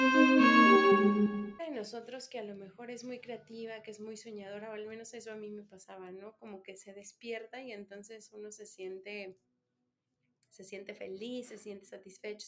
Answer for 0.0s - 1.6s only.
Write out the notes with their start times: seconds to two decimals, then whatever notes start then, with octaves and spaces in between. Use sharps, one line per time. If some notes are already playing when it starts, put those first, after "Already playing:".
Already playing: C4 C5
0.14 D#4
0.40 A#3 C#5
0.66 G4
0.92 G#3